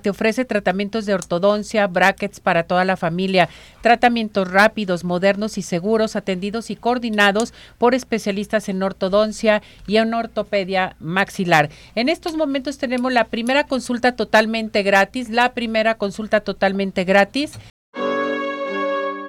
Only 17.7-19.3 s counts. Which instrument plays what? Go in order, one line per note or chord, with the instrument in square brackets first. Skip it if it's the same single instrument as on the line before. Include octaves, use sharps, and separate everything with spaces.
[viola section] D3 G3 B3 D4 C#5
G3 D4 C#5